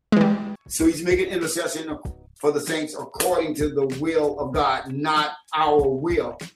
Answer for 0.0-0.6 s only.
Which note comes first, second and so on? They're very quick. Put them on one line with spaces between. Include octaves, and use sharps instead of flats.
G#3 E3 G3